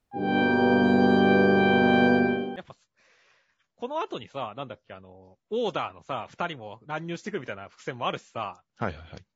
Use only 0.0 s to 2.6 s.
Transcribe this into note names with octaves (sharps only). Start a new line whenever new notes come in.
G1 G2 B2 A#3 G5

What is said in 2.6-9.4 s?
やっぱ、この後にさ、なんだっけ、あの、オーダーのさ、二人も乱入してくるみたいな伏線もあるしさ、はいはいはい。